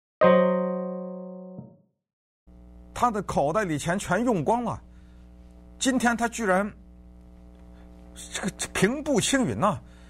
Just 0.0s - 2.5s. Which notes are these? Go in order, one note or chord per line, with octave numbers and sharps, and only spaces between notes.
F#3 C5 D#5